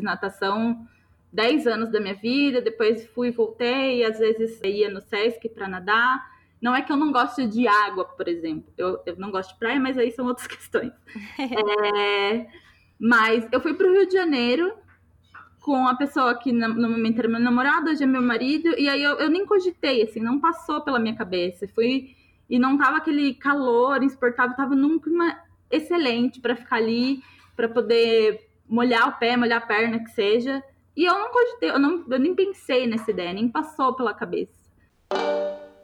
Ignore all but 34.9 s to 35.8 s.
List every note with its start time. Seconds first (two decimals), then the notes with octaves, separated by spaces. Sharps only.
35.11 G3
35.15 D4
35.19 A#4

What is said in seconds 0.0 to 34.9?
natação 10 anos da minha vida, depois fui e voltei, às vezes ia no Sesc para nadar. Não é que eu não gosto de água, por exemplo. Eu, eu não gosto de praia, mas aí são outras questões. é, mas eu fui para o Rio de Janeiro com a pessoa que no momento era meu namorado, hoje é meu marido, e aí eu, eu nem cogitei, assim, não passou pela minha cabeça. Fui e não tava aquele calor insuportável, tava num clima excelente para ficar ali, para poder molhar o pé, molhar a perna, que seja. E eu não cogitei, eu, não, eu nem pensei nessa ideia, nem passou pela cabeça.